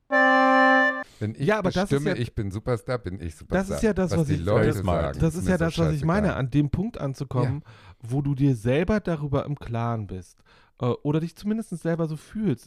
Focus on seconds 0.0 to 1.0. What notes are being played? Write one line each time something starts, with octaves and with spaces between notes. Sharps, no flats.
C4 D5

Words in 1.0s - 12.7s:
Wenn ich Ja, aber das ist bestimme, ja- ich bin Superstar, bin ich Superstar. Das ist ja das, was die ich- Leute das sagen. Das ist ja so das, was ich meine, an dem Punkt anzukommen, wo du dir selber darüber im Klaren bist. Äh, oder dich zumindest selber so fühlst.